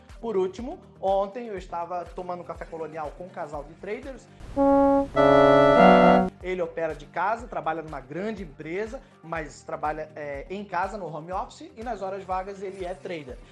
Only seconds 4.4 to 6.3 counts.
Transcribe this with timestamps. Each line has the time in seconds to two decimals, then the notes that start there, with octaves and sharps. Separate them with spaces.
4.58 C#4
5.16 C#3 D4 E5
5.76 F#3 B3 F5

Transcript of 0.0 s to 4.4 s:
Por último, ontem eu estava tomando um café colonial com um casal de traders.